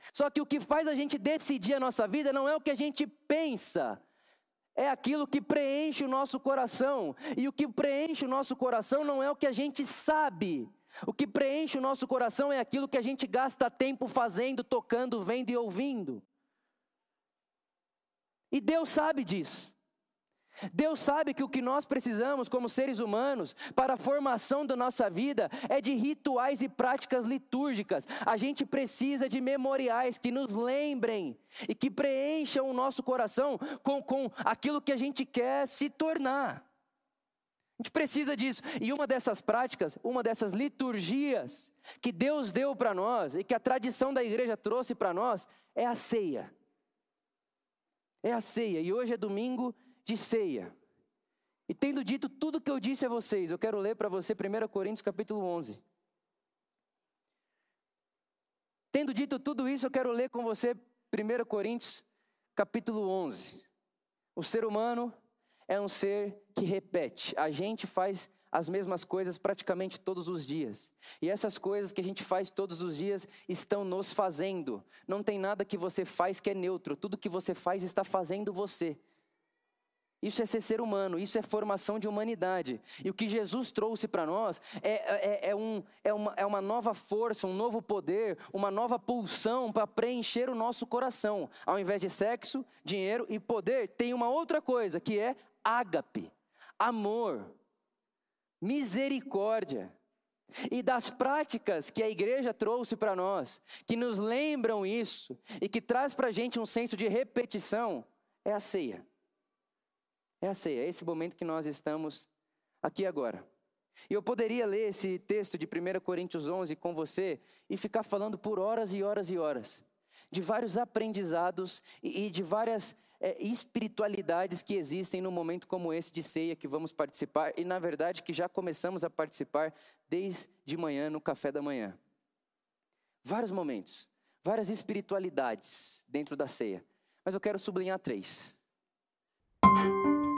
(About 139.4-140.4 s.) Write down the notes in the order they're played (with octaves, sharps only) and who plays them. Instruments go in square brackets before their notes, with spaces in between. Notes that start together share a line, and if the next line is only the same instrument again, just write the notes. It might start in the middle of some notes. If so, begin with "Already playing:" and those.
[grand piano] G3 [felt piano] C6
[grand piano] G4
D4